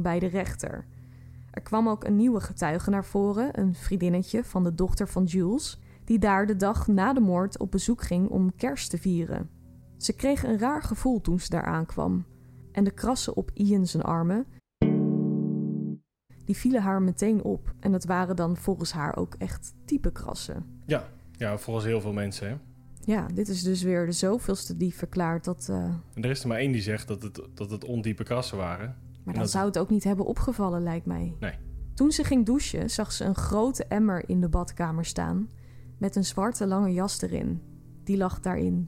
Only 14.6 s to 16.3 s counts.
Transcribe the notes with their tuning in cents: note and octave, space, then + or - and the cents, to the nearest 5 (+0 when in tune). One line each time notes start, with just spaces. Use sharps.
D3 +45 F#3 +10 A3 -15